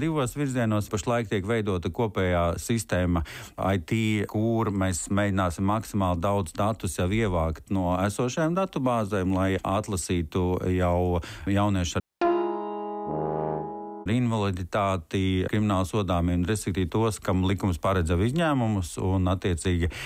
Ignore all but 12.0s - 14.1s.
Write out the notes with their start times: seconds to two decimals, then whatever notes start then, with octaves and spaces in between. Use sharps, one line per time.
12.21 G#3 E4 F4 A#5
13.07 D#2